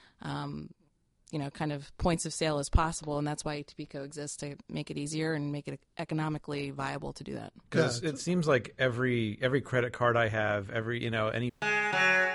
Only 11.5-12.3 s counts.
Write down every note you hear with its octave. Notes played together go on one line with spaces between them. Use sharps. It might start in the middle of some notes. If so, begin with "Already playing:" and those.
G#3
F#3